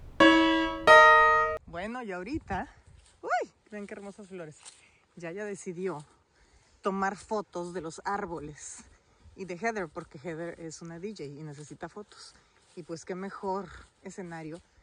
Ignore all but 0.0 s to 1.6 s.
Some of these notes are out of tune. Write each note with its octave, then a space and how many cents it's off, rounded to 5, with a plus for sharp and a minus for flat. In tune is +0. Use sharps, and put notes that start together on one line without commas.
E4 -30 C#5 +0
A#4 -35 D#5 +0